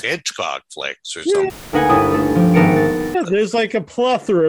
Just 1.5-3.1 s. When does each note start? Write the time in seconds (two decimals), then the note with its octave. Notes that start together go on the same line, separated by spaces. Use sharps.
1.73 D2 A#3 D#4 B4 F#5 G#5
1.89 G1 D4 E4 D#6 D#7
2.12 A3 A4
2.35 F3 G4
2.54 G#1 B3 A#4 A5 C#7 D7
2.76 A6